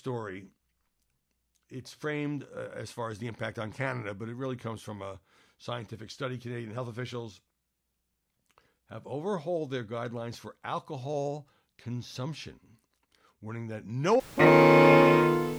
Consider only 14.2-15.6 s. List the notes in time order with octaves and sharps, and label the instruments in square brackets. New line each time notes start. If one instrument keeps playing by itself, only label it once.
[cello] D#3 [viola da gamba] B3 A4 [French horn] C#4 [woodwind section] F4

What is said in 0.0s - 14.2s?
story. It's framed uh, as far as the impact on Canada, but it really comes from a scientific study. Canadian health officials have overhauled their guidelines for alcohol consumption warning that no